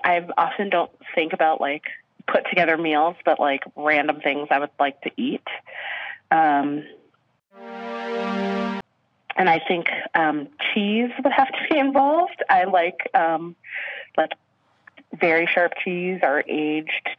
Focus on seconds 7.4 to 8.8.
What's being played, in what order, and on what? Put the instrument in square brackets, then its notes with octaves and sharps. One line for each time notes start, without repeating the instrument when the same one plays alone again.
[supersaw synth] G3 A#3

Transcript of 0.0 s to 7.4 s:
I often don't think about like put together meals, but like random things I would like to eat. Um,